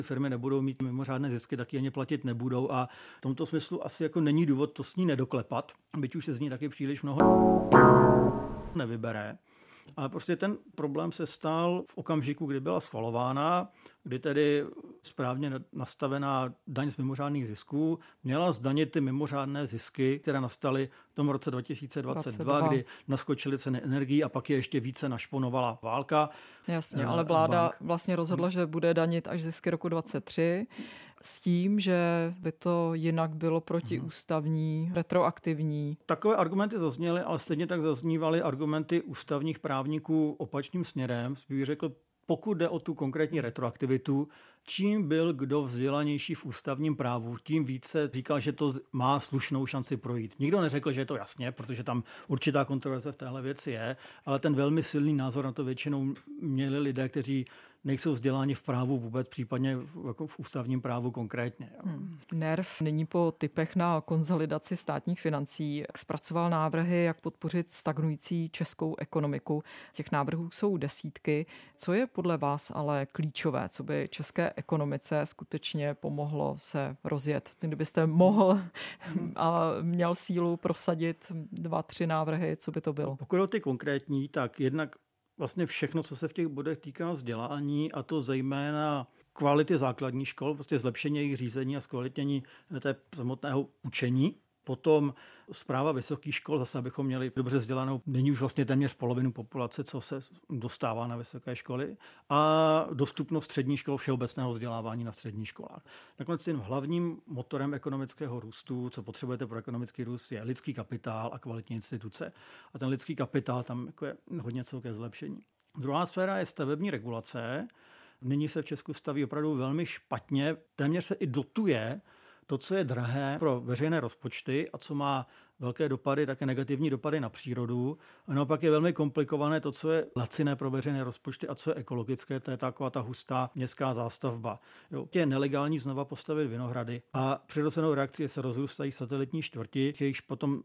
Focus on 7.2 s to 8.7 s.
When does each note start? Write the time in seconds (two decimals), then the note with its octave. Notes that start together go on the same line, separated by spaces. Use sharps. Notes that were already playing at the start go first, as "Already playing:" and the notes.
Already playing: A2 F#3 C#4 E4
7.72 C#2 B2 A3 D#4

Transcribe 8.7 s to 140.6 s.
nevybere. Ale prostě ten problém se stal v okamžiku, kdy byla schvalována, kdy tedy správně nastavená daň z mimořádných zisků měla zdanit ty mimořádné zisky, které nastaly v tom roce 2022, 22. kdy naskočily ceny energií a pak je ještě více našponovala válka. Jasně, eh, ale vláda bank. vlastně rozhodla, že bude danit až zisky roku 23 s tím, že by to jinak bylo protiústavní, retroaktivní. Takové argumenty zazněly, ale stejně tak zaznívaly argumenty ústavních právníků opačným směrem. Bych řekl, pokud jde o tu konkrétní retroaktivitu, čím byl kdo vzdělanější v ústavním právu, tím více říkal, že to má slušnou šanci projít. Nikdo neřekl, že je to jasně, protože tam určitá kontroverze v téhle věci je, ale ten velmi silný názor na to většinou měli lidé, kteří nejsou vzděláni v právu vůbec, případně v, jako v ústavním právu konkrétně. Hmm. NERV nyní po typech na konzolidaci státních financí zpracoval návrhy, jak podpořit stagnující českou ekonomiku. Těch návrhů jsou desítky. Co je podle vás ale klíčové, co by české ekonomice skutečně pomohlo se rozjet? Kdybyste mohl a měl sílu prosadit dva, tři návrhy, co by to bylo? Pokud o ty konkrétní, tak jednak vlastně všechno, co se v těch bodech týká vzdělání, a to zejména kvality základní škol, prostě zlepšení jejich řízení a zkvalitnění té samotného učení. Potom zpráva vysokých škol, zase abychom měli dobře vzdělanou, není už vlastně téměř polovinu populace, co se dostává na vysoké školy, a dostupnost střední škol všeobecného vzdělávání na středních školách. Nakonec tím hlavním motorem ekonomického růstu, co potřebujete pro ekonomický růst, je lidský kapitál a kvalitní instituce. A ten lidský kapitál tam jako je hodně co ke zlepšení. Druhá sféra je stavební regulace. Nyní se v Česku staví opravdu velmi špatně, téměř se i dotuje to, co je drahé pro veřejné rozpočty a co má velké dopady, také negativní dopady na přírodu. A naopak je velmi komplikované to, co je laciné pro veřejné rozpočty a co je ekologické, to je taková ta hustá městská zástavba. Jo, je nelegální znova postavit vinohrady a přirozenou reakcí se rozrůstají satelitní čtvrti, jejichž potom